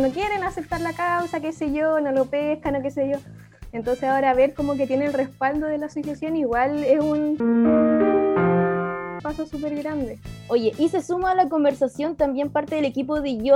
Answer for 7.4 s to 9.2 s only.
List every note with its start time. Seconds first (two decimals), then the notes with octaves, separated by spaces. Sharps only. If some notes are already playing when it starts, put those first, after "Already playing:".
Already playing: A#3
7.65 D#4
8.00 G4
8.36 F3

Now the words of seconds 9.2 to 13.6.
paso súper grande. Oye, y se suma a la conversación también parte del equipo de Yo